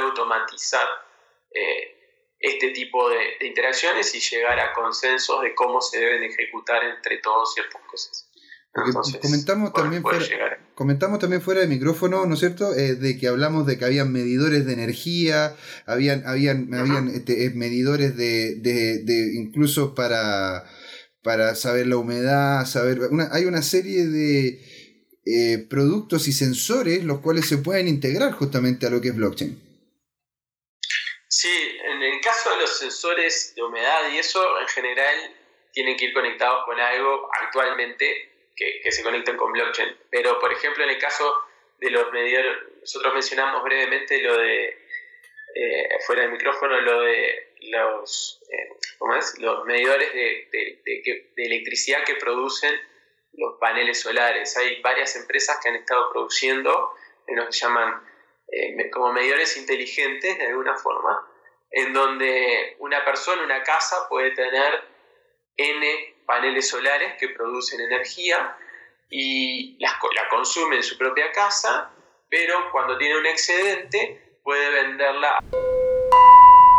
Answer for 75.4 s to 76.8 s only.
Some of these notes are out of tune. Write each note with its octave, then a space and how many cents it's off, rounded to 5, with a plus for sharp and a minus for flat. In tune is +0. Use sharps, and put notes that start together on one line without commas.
C5 -40
B5 +10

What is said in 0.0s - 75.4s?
a automatizar eh, este tipo de, de interacciones y llegar a consensos de cómo se deben ejecutar entre todos ciertas cosas comentamos, también fuera, comentamos también fuera de micrófono, ¿no es cierto?, eh, de que hablamos de que habían medidores de energía, habían, habían, habían este, eh, medidores de, de, incluso para, para saber la humedad, saber. hay una serie de eh, productos y sensores los cuales se pueden integrar justamente a lo que es blockchain. Sí, en el caso de los sensores de humedad y eso, en general, tienen que ir conectados con algo actualmente que, se conectan con blockchain. Pero, por ejemplo, en el caso de los medidores, nosotros mencionamos brevemente lo de, eh, fuera del micrófono, lo de los, eh, los medidores de, electricidad que producen los paneles solares. Hay varias empresas que han estado produciendo, que nos llaman eh, como medidores inteligentes de alguna forma, en donde una persona, una casa puede tener N paneles solares que producen energía y la, la consume en su propia casa, pero cuando tiene un excedente puede venderla